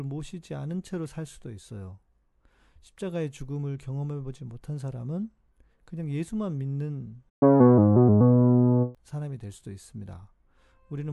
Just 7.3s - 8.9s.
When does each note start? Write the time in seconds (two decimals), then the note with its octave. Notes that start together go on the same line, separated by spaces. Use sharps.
7.42 C#3
7.60 B2
7.78 G#2
7.96 B2
8.08 G#2
8.21 B2